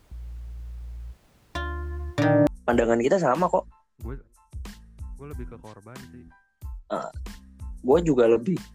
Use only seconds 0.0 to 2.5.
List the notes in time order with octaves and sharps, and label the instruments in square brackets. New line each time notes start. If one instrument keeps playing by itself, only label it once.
[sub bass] A#1
[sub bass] D2 [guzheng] F4
[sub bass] A#2 [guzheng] D3 D#3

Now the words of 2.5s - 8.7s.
Pandangan kita sama kok. Gue gue lebih ke korban sih. gue juga lebih